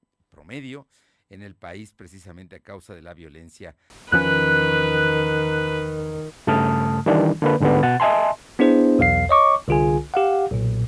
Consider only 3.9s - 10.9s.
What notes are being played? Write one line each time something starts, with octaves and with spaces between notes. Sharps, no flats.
E2 D#3 F3 C#4 B4 F#6
G2 C#3 A3 A5 D#6 F6
D#3 E3 G3 D4
D3 A#3 B4
D2 G#2 D3 G3 B3
B2 F#5 A6
D#5 E5 G#5 A5 C6
B3 D4 E4 G#4 C5
B1 E2 F5 C7
C#5 D#5 C#6 D6
C2 D3 F4 G#4 G#5
G4 F5 F#5
B1 A#2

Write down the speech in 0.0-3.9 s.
promedio en el país precisamente a causa de la violencia